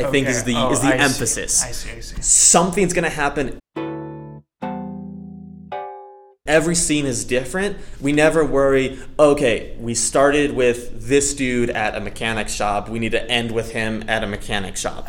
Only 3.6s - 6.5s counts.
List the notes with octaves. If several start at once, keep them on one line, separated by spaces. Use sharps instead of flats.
D2 E4 F#4 A4 B4 C#5
E2 G3 B3 C5 F#5 A5
G4 C5 D5 F#5 G#5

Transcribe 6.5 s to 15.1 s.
Every scene is different. We never worry, okay, we started with this dude at a mechanic shop. We need to end with him at a mechanic shop.